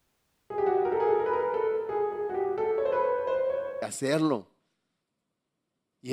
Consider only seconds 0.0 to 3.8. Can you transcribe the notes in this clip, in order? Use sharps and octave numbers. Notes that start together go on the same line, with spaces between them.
G#4
G4
F#4
G4
A#4
A4
G#4
A4
A#4
B4
A#4
A4
G#4
G#4
F#4
G4
A4
C#5
C5
B4
C5
C#5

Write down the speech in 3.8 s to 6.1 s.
hacerlo. Y